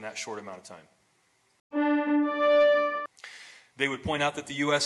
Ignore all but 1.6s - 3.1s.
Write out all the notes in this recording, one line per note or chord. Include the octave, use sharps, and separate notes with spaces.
D4
D5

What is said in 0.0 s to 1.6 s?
that short amount of time.